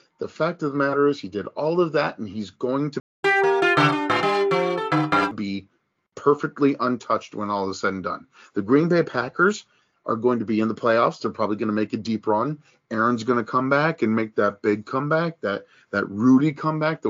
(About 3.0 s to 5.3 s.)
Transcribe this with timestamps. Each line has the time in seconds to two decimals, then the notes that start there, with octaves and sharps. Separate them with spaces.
3.24 G4
3.43 A#3
3.62 F4
3.77 C#3
3.92 D4
4.10 A2
4.23 G3
4.51 F3
4.77 A4
4.92 D3
5.12 F#2